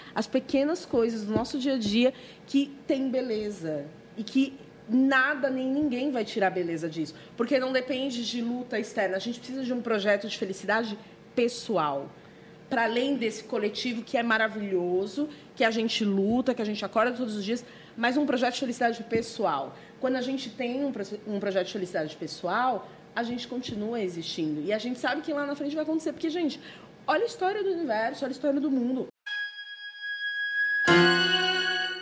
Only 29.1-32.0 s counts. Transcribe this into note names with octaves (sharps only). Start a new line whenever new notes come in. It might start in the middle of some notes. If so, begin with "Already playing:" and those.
G#6
F3 F4 F#4 F#6